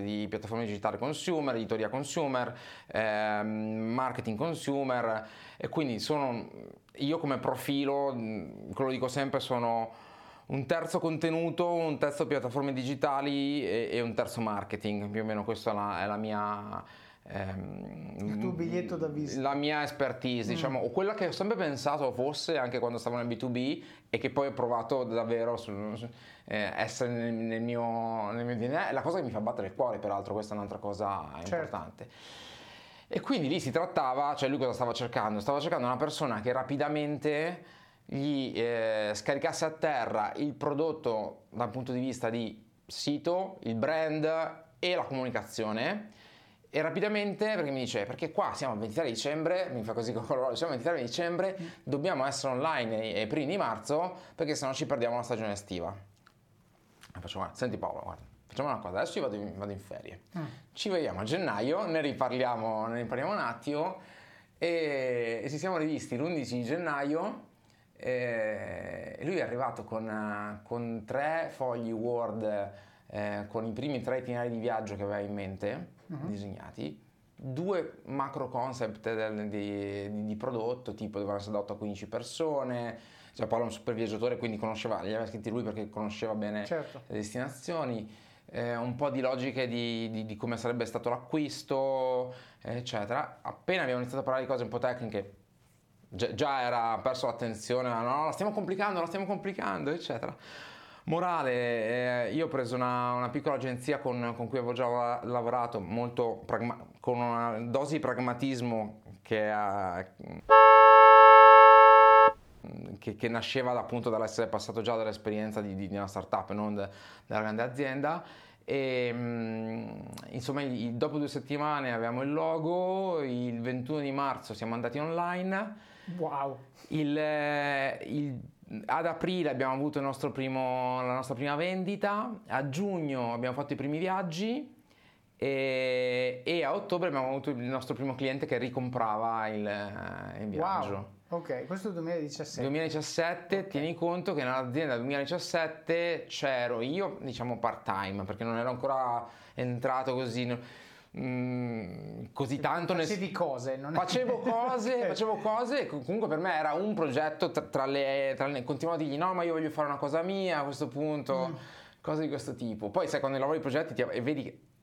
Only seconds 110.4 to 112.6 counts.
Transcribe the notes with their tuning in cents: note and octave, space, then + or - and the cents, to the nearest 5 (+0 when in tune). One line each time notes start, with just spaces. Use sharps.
A4 +0 C#5 -15